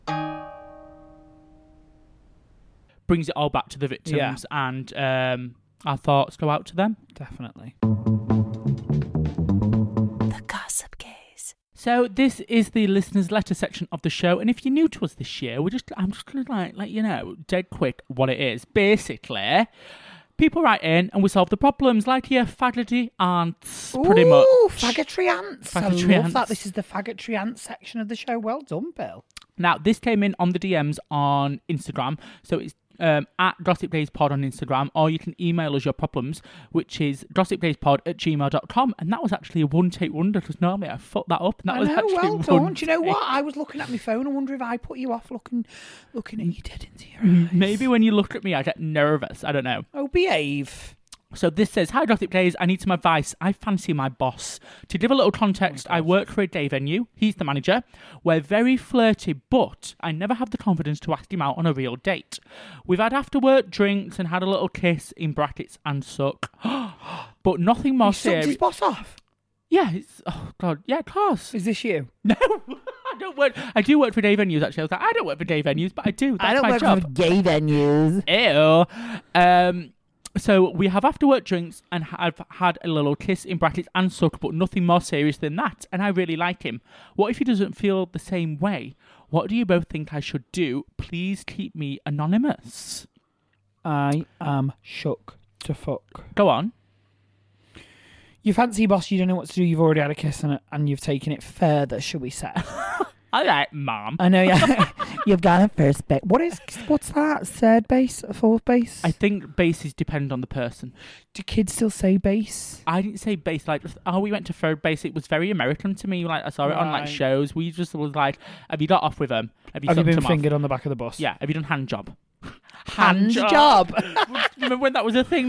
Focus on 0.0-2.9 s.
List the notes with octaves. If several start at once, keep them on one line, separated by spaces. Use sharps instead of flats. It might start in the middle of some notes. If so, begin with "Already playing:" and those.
D#3 D#4 D5 G#5